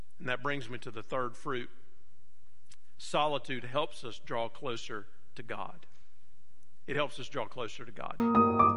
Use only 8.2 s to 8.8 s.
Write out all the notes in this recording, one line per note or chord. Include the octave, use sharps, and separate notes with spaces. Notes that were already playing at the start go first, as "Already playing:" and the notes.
Already playing: A#3 D#6
A#3 D#6
D6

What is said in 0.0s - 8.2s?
And that brings me to the third fruit. Solitude helps us draw closer to God. It helps us draw closer to God.